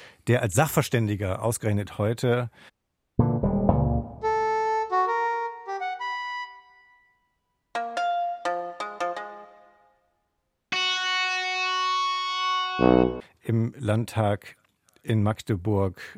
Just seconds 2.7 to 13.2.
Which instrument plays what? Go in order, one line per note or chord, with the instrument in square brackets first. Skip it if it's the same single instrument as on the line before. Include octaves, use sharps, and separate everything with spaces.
[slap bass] A#2 D3 E3
D#1 G3 G#3
C#2 A#2 C#3
[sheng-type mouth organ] A4
F#4
A#4
G4
F#5
B5
[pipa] A#3
F5
F3
G#3
F3
G#3
[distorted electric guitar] F#4
[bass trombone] B1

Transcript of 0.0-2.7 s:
der als Sachverständiger ausgerechnet heute